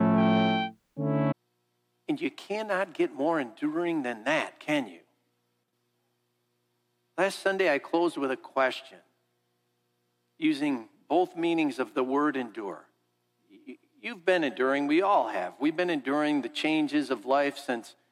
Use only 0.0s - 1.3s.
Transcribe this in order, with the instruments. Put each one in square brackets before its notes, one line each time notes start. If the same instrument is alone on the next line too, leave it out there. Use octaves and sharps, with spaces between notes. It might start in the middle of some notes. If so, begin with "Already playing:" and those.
Already playing: [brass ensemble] A2 F3 A3 C#4 E4
G5
D3 A3 C#4 E4